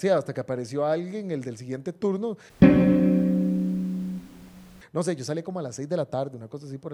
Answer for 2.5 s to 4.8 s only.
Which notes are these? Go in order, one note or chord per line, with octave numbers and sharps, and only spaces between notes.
F#3 C4 D4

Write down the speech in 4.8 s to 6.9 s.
No sé, yo salí como a las 6 de la tarde, una cosa así por